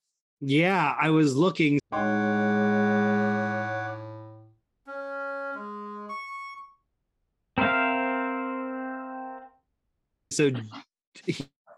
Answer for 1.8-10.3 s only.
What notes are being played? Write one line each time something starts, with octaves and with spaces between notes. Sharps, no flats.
A2 G#3 D#4 C#5 F#5 G5 C6 D6
C#4
G#3
C#6
C4 A#4 C5 E5 F5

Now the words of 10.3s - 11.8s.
So he,